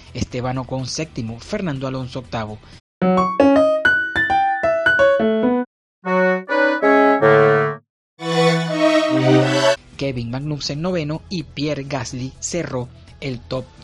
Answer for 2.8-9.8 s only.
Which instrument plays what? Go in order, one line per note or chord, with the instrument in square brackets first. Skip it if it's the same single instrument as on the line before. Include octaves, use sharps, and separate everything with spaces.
[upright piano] F#3
C#6
C#4
D#5
F#6
A6
G5
E5
F#6
C#5
A3
B3
[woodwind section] F#3 F#4
C#4 D#4 B4 D5
G#3 C#4 C#5 E5
A2 D3 A3 A#3
[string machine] E3 B4 F#5 C#6 A6
D#4 D#5 E5 C#6
C3 D#4 G4 F#5
C#5 E5 A5 B5 F#6 G6